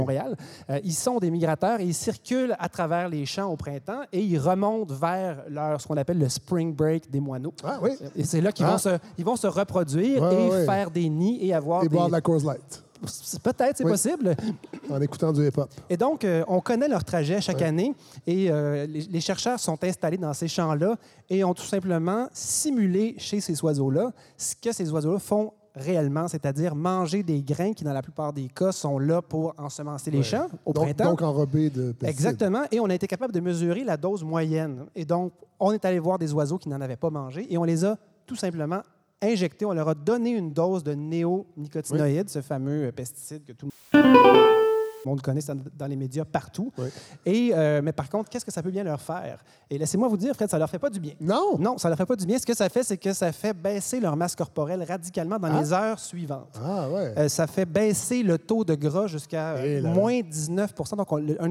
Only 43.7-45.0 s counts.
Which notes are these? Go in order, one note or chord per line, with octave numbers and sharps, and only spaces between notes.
D4
C4
B4
G4
A4